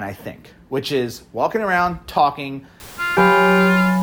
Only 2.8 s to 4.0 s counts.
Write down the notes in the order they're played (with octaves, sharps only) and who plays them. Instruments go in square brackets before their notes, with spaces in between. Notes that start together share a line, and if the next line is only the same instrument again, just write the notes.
[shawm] F4
[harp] F#3 [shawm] F4 [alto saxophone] G4 [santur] B4 F5 G#5